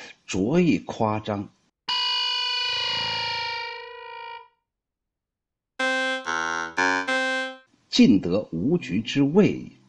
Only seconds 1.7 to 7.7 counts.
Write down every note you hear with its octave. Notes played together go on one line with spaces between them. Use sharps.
A#4 B4
C4
E2
F#2
C4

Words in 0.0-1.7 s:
着意夸张，